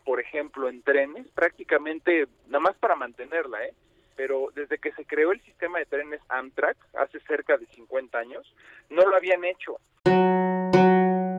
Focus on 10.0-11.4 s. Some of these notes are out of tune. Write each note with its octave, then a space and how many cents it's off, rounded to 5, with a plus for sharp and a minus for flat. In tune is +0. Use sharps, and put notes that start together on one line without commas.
F#3 +0
F#3 +5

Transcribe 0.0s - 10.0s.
por ejemplo, en trenes, prácticamente nada más para mantenerla, ¿eh? pero desde que se creó el sistema de trenes Amtrak hace cerca de 50 años, no lo habían hecho.